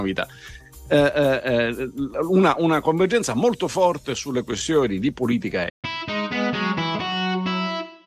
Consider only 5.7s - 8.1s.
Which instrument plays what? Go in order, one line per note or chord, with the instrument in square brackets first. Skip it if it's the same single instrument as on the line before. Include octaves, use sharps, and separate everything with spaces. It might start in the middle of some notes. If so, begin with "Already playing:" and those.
[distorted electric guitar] E4
[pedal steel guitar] G#3 [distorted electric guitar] D#4
[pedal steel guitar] G#3 [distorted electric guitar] B3
[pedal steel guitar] F#3 [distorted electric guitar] G#3
[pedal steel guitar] E3 [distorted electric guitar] E4
[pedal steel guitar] G#3
[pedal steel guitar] F#3 [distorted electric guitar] F#4
[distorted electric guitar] E4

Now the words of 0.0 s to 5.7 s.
novità. Eh, eh, eh, una, una convergenza molto forte sulle questioni di politica